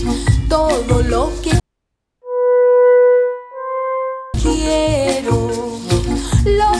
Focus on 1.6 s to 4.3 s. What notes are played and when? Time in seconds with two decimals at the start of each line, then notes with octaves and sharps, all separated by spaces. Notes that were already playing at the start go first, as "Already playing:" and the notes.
2.25 B4
3.54 C5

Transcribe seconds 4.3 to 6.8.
quiero, lo